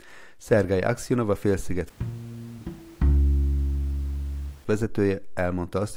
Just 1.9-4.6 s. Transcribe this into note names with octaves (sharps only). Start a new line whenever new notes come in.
A#2
E4
C#2